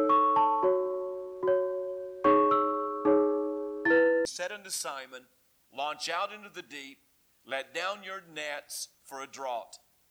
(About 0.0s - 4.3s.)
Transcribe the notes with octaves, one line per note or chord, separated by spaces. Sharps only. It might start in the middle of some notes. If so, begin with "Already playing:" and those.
Already playing: D#4 A4 C#5 E6
C#6
A5
F#4 C#5
F#4 C#5
D#4 G#4 C#5 C#6
E6
D#4 G#4 C#5
E4 B4 A6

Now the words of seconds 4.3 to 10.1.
said unto Simon, Launch out into the deep, let down your nets for a draught.